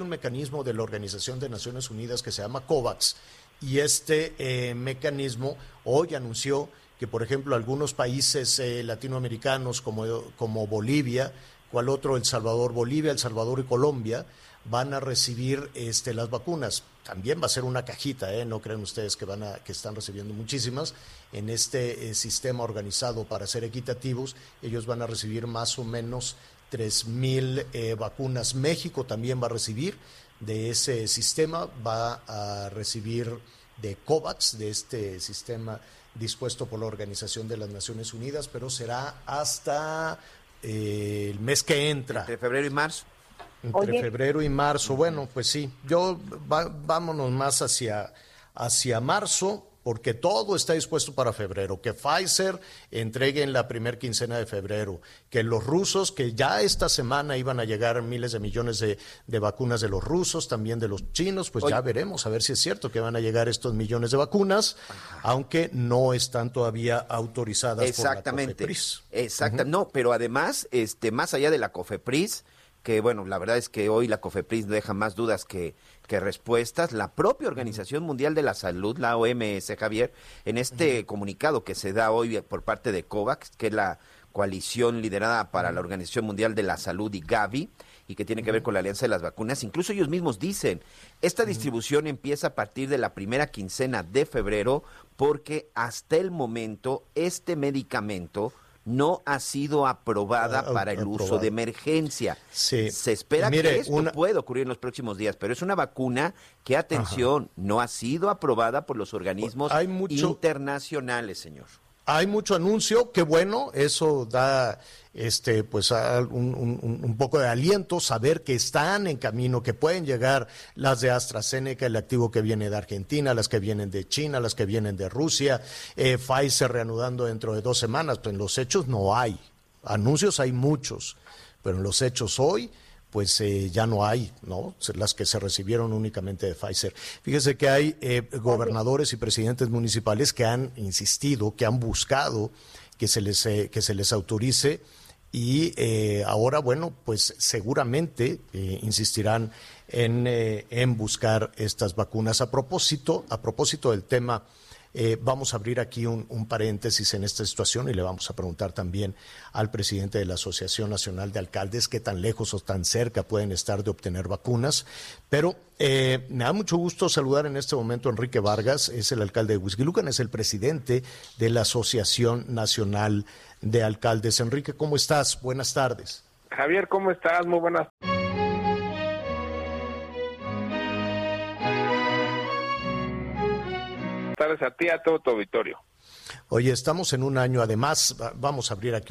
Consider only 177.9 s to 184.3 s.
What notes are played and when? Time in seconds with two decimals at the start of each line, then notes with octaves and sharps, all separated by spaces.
178.04 G#1 F#2 F#3 C#5 C#6
178.34 G#4 G#5
178.64 G#4 G#5
178.93 D#4 D#5
179.23 D#2 D#3 B3 C#5
179.52 C#5
180.12 B4
180.41 G#1 G#2 G#3 B3 C#5
180.71 D#4 D#5
181.60 B2 B3 D#4 G#4 G#5
181.90 B4 B5
182.49 C#5 C#6
182.79 C#2 B2 F#3
183.38 G#4 G#5
183.67 F#4 F#5
183.97 B2 F#3 D#4 C#5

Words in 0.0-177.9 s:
un mecanismo de la Organización de Naciones Unidas que se llama COVAX. Y este eh, mecanismo hoy anunció que, por ejemplo, algunos países eh, latinoamericanos como, como Bolivia, cual otro, El Salvador, Bolivia, El Salvador y Colombia, van a recibir este, las vacunas. También va a ser una cajita, ¿eh? no creen ustedes que, van a, que están recibiendo muchísimas. En este sistema organizado para ser equitativos, ellos van a recibir más o menos tres mil eh, vacunas. México también va a recibir de ese sistema, va a recibir de COVAX, de este sistema dispuesto por la Organización de las Naciones Unidas, pero será hasta eh, el mes que entra. Entre febrero y marzo. Entre febrero y marzo. Bueno, pues sí, yo vámonos más hacia, hacia marzo porque todo está dispuesto para febrero, que Pfizer entregue en la primer quincena de febrero, que los rusos, que ya esta semana iban a llegar miles de millones de, vacunas de los rusos, también de los chinos, pues ya veremos a ver si es cierto que van a llegar estos millones de vacunas, aunque no están todavía autorizadas Exactamente. por la COFEPRIS. Exactamente, no, pero además, este, más allá de la COFEPRIS, que bueno, la verdad es que hoy la COFEPRIS deja más dudas que, que respuestas. La propia Organización Mundial de la Salud, la OMS, Javier, en este comunicado que se da hoy por parte de COVAX, que es la coalición liderada para la Organización Mundial de la Salud y Gavi, y que tiene que ver con la Alianza de las Vacunas, incluso ellos mismos dicen, esta distribución empieza a partir de la primera quincena de febrero, porque hasta el momento este medicamento no ha sido aprobada ah, para el uso de emergencia. Se espera que esto pueda ocurrir en los próximos días, pero es una vacuna que, atención, no ha sido aprobada por los organismos internacionales, señor. Hay mucho anuncio, qué bueno, eso da este, pues un, poco de aliento, saber que están en camino, que pueden llegar las de AstraZeneca, el activo que viene de Argentina, las que vienen de China, las que vienen de Rusia, eh, Pfizer reanudando dentro de dos semanas, pues en los hechos no hay. Anuncios hay muchos, pero en los hechos hoy pues eh, ya no hay, ¿no? Las que se recibieron únicamente de Pfizer. Fíjese que hay eh, gobernadores y presidentes municipales que han insistido, que han buscado que se les, eh, que se les autorice y ahora, bueno, pues seguramente insistirán en, en buscar estas vacunas. A propósito, a propósito del tema eh, vamos a abrir aquí un, paréntesis en esta situación y le vamos a preguntar también al presidente de la Asociación Nacional de Alcaldes qué tan lejos o tan cerca pueden estar de obtener vacunas. Pero eh, me da mucho gusto saludar en este momento a Enrique Vargas, es el alcalde de Huizquilucan, es el presidente de la Asociación Nacional de Alcaldes. Enrique, ¿cómo estás? Buenas tardes. Javier, ¿cómo estás? Muy buenas